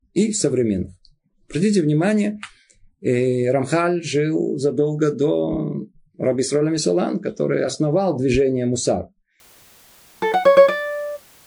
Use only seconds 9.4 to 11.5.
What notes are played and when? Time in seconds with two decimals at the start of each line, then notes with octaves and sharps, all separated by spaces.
10.22 A4
10.34 F#5
10.45 C#5
10.57 C#5
10.68 D5